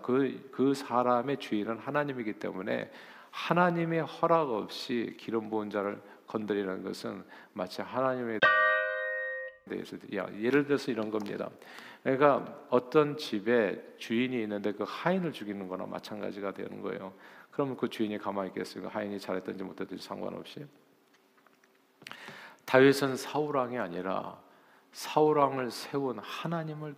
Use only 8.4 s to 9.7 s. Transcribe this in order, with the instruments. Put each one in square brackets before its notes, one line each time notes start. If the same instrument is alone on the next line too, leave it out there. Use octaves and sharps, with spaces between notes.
[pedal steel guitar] C5 D#5 D6 F#6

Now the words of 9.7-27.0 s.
대해서 야, 예를 들어서 이런 겁니다. 그러니까 어떤 집에 주인이 있는데 그 하인을 죽이는 거나 마찬가지가 되는 거예요. 그러면 그 주인이 가만히 있겠어요? 하인이 잘했든지 못했든지 상관없이. 다윗은 사울 왕이 아니라 사울 왕을 세운 하나님을